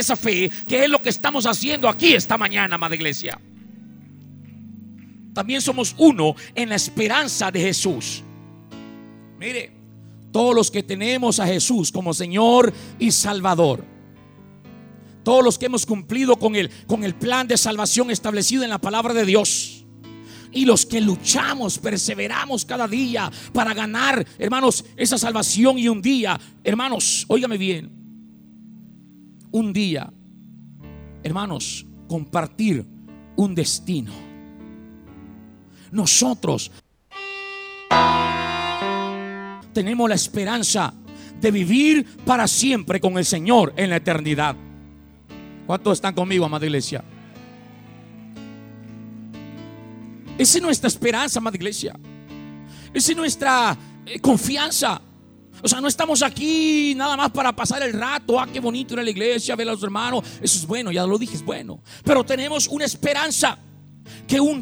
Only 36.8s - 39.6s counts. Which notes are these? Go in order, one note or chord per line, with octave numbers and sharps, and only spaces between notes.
G4
E2 B3 F4 E5
G3